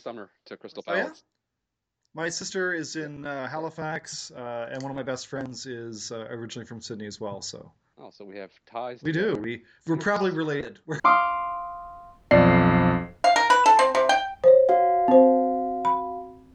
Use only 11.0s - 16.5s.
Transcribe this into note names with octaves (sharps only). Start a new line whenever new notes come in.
F5 C6 D6 D#6 F6
B1 F2 D5 C7
F5
A#4
B4
A4
C4
C3
G5
C5 C#5
F#4 F5
C4 C5
B5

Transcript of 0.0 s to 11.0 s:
summer to Crystal Palace. Oh, yeah? Palace. My sister is in uh, Halifax, uh, and one of my best friends is uh, originally from Sydney as well. So Oh, so we have ties. we do. We we're probably related. We're